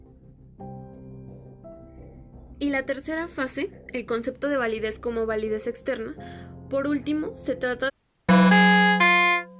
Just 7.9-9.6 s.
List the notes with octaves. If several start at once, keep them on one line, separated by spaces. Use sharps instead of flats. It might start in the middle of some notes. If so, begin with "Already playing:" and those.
E3 F#3
G#4
F4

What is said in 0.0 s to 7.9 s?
Y la tercera fase, el concepto de validez como validez externa, por último, se trata